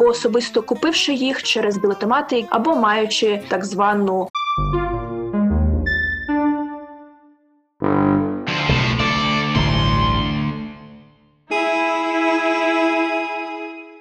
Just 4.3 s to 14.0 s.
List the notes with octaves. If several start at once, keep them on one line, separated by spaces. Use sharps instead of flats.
D6
G1
F4
A#2
G#3
D#2
A#1
A6
D4
G1
D2 F3 C5
B1 A2 C3
D2 A3 A4 D5
D1 A1 G2 C6
E4 G#4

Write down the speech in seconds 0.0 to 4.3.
особисто купивши їх через білетомати, або маючи так звану